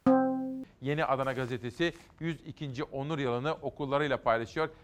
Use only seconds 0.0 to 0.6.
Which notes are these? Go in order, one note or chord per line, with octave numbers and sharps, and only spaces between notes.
C4